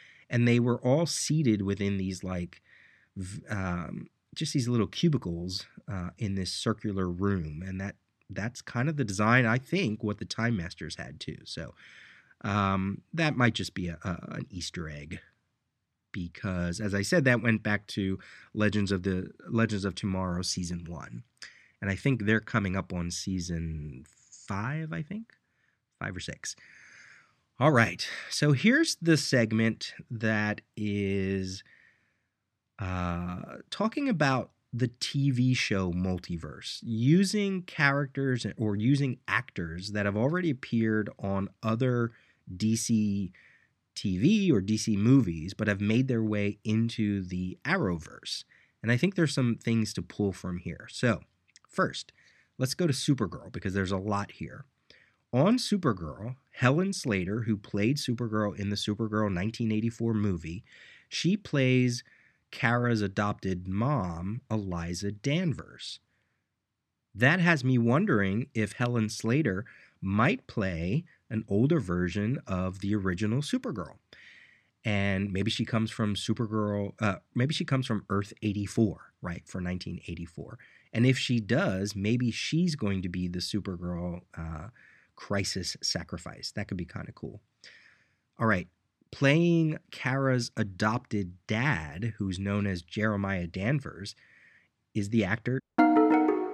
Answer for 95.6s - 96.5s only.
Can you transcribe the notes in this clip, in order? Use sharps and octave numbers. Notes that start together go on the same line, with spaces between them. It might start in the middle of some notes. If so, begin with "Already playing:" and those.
B3 D#4 F5 F6 C7
D#4 A4
D#4 A#4 F#5
F#4 G#4